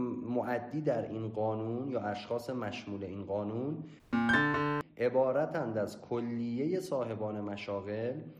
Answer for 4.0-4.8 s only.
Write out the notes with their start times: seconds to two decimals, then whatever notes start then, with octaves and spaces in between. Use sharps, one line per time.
4.13 A#2
4.29 G6
4.33 D3 A6
4.54 D3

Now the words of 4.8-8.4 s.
عبارتند از کلیه صاحبان مشاغل